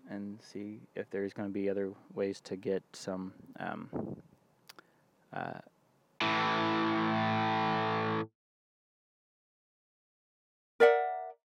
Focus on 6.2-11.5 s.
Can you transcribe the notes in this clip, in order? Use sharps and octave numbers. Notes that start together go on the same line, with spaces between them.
A2 E3
A#4 D5 E5 F#5